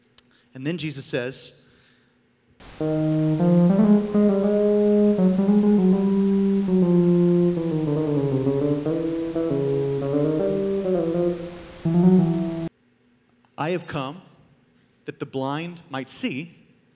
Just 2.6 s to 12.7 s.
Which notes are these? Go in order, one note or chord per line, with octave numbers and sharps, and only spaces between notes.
D#3
F3
G3
A3
G#3
G#3
G3
G#3
F#3
G3
G#3
G#3
F#3
G3
F#3
F3
E3
D#3
D3
D#3
D3
C#3
C3
C#3
D3
D#3
E3
E3
C#3
C#3
D3
D#3
G3
F#3
F3
E3
F3
E3
F3
F#3
E3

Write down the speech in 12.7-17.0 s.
I have come that the blind might see,